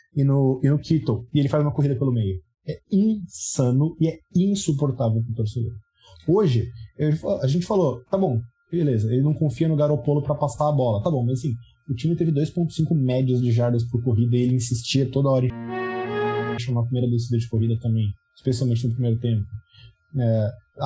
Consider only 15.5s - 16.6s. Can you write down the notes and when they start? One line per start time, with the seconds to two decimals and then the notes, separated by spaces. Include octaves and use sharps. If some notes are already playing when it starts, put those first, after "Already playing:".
Already playing: A#2 A#3
15.69 F#4
16.08 G#4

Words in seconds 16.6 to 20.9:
chamar a primeira descida de corrida também, especialmente no primeiro tempo. É,